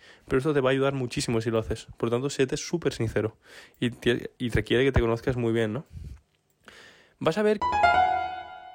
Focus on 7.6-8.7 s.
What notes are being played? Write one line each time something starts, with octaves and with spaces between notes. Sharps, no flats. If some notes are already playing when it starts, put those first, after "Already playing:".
B5
G#5
F5
F#5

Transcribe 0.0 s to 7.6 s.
Pero esto te va a ayudar muchísimo si lo haces. Por lo tanto, séte súper sincero. Y, y requiere que te conozcas muy bien, ¿no? Vas a ver